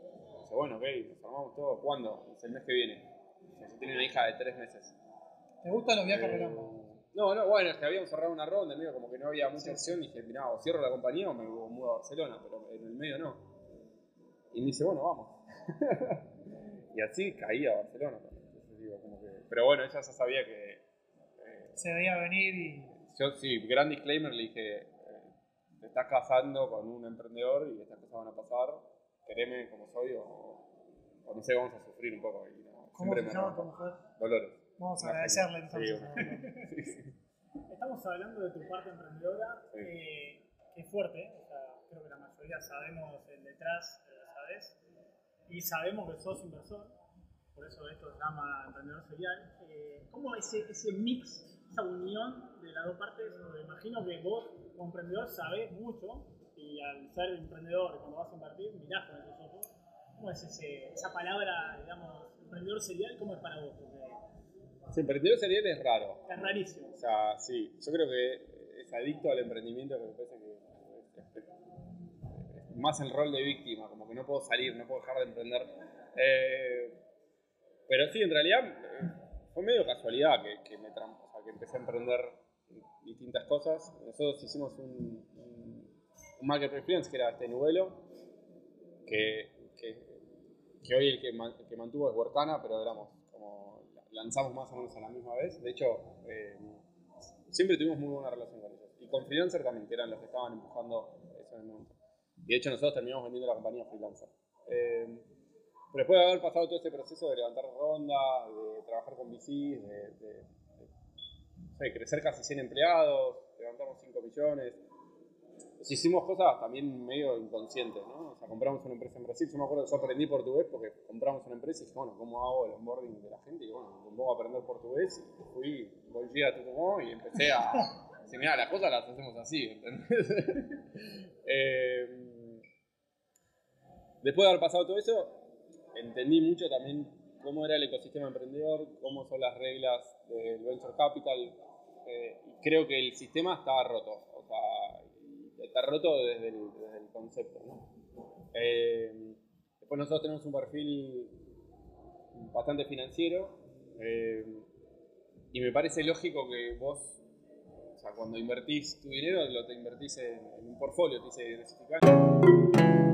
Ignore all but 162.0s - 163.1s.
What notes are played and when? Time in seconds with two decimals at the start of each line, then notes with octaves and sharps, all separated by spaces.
162.02 E2 C#3 G4 C#5
162.43 F4 F#4
162.74 C#2 E3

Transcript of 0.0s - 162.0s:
Dice, bueno, ok, nos armamos todo. ¿Cuándo? Dice, el mes que viene. Dice, yo tenía una hija de tres meses. ¿Te gustan los viajes Eh, relámpagos? no, no, bueno, es que habíamos cerrado una ronda, en medio como que no había mucha opción, y dije, mirá, o cierro la compañía o me mudo a Barcelona, pero en el medio no. Y me dice, bueno, vamos. y así caí a Barcelona. Entonces, digo, como que... Pero bueno, ella ya sabía que... eh, Se veía venir y. yo sí, gran disclaimer, le dije, te estás casando con un emprendedor y estas cosas van a pasar, quereme como soy o, o no sé, vamos a sufrir un poco. Y no, ¿Cómo se llama tu mujer? Dolores. Vamos a Una agradecerle entonces. Sí. Estamos hablando de tu parte emprendedora, Sí. eh, que es fuerte, o sea, creo que la mayoría sabemos el detrás, eh, ¿sabes? Y sabemos que sos inversor, por eso esto se llama emprendedor serial. Eh, ¿Cómo ese, ese mix, esa unión de las dos partes? Me imagino que vos, como emprendedor, sabés mucho y al ser emprendedor, cuando vas a invertir, mirás con esos ojos. ¿Cómo es ese, esa palabra, digamos, emprendedor serial? ¿Cómo es para vos? Porque Sí, emprendedor serial es raro. es rarísimo. O sea, sí, yo creo que es adicto al emprendimiento que me parece que más el rol de víctima, como que no puedo salir, no puedo dejar de emprender. Eh, pero sí, en realidad fue medio casualidad que, que me o sea, que empecé a emprender distintas cosas. Nosotros hicimos un, un, un marketplace freelance que era este Nubelo, que, que, hoy el que, que mantuvo es Workana, pero éramos como lanzamos más o menos a la misma vez. De hecho, eh, siempre tuvimos muy buena relación con ellos. Y con Freelancer también, que eran los que estaban empujando eso en el momento. Y de hecho nosotros terminamos vendiendo la compañía Freelancer. Eh, después de haber pasado todo ese proceso de levantar ronda, de trabajar con VCs, de, crecer casi 100 empleados, levantamos 5 millones, hicimos cosas también medio inconscientes, ¿no? O sea, compramos una empresa en Brasil. Yo me acuerdo que yo aprendí portugués porque compramos una empresa y dije, bueno, ¿cómo hago el onboarding de la gente? Y bueno, pongo a aprender portugués y fui, volví a Tucumán y empecé a decir, mira, las cosas las hacemos así, ¿entendés? Eh, después de haber pasado todo eso, entendí mucho también cómo era el ecosistema emprendedor, cómo son las reglas del venture capital. eh, creo que el sistema estaba roto. O sea, está roto desde el, desde el concepto. Eh, después nosotros tenemos un perfil bastante financiero. eh, y me parece lógico que vos, o sea, cuando invertís tu dinero, lo te invertís en, un portfolio, te dice diversificar